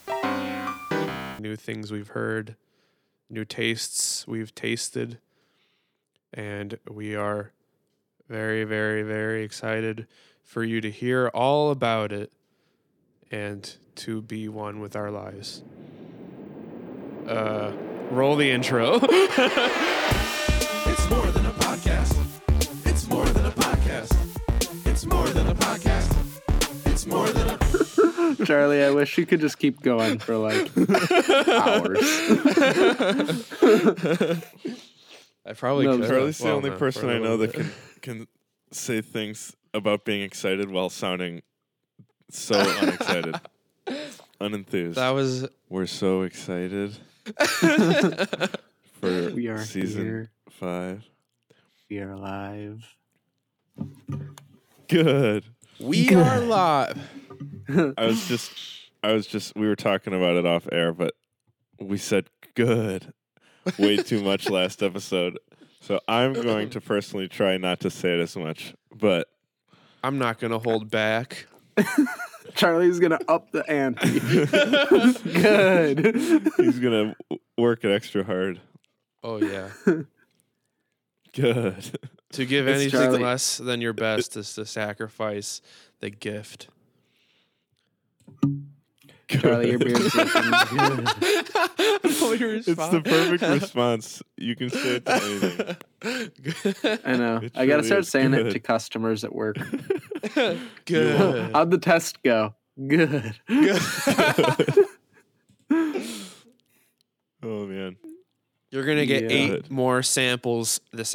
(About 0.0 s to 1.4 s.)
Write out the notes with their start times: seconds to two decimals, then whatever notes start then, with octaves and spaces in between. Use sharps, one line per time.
0.08 G4 E5 A#5
0.23 G2 C4 C#4 F#5 C6
0.67 D6
0.91 D#3 E3 G3 D4 G4 B4
1.08 C2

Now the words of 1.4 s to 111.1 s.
new things we've heard, new tastes we've tasted. And we are very, very, very excited for you to hear all about it and to be one with our lives. Uh, roll the intro. It's more than a podcast. It's more than a podcast. It's more than a podcast. It's more than a. Charlie, I wish you could just keep going for like hours. I probably No, could. Charlie's the only no, person I know little that can can say things about being excited while sounding so unexcited, unenthused. That was We're so excited for We are season here. five. We are alive. Good. we are live. I was just, I was just, we were talking about it off air, but we said good way too much last episode. So I'm going to personally try not to say it as much, but I'm not gonna hold back. Charlie's gonna up the ante. Good. he's gonna work it extra hard. Oh yeah. Good. to give It's anything Charlie. less than your best is to sacrifice the gift. Charlie, your beard's looking good. It's the perfect response. You can say it to anything. I know. It I gotta truly start is saying it to customers at work. Good. How'd the test go? Good. Oh man. You're gonna get Yeah. eight more samples this